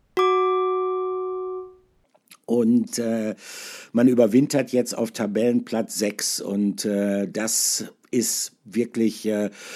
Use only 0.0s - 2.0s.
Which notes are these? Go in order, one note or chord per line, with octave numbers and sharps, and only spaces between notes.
F#4 D6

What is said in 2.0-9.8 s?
und äh, man überwintert jetzt auf Tabellenplatz 6 und äh, das ist wirklich äh,